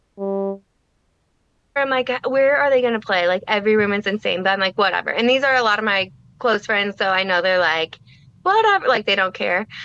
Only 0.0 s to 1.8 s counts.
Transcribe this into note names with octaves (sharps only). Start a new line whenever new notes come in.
G3